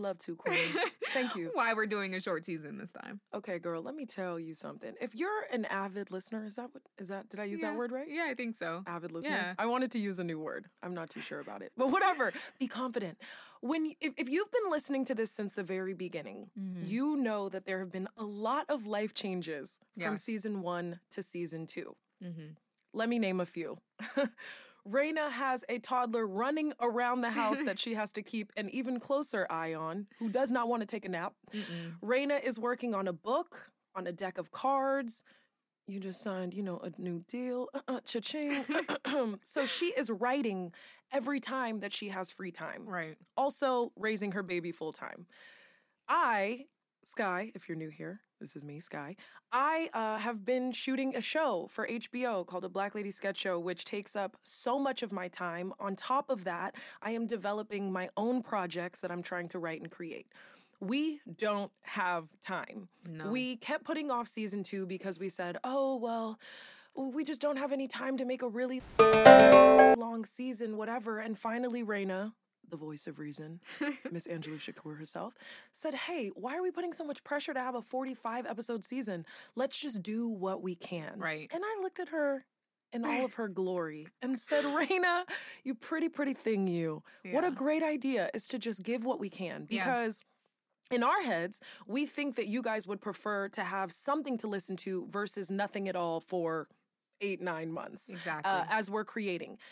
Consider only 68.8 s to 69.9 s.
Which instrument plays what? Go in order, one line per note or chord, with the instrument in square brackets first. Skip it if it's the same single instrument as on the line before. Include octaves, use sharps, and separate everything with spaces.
[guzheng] A3 [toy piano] A4
[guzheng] A3
[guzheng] G3 C4 [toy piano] C5 E5
[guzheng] A3
[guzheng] A3 [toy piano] G4
[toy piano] D5 G5